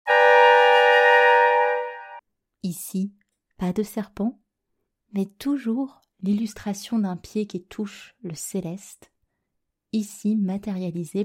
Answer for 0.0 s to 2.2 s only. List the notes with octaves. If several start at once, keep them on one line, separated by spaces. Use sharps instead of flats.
B4 D5 G5 G#5 A#5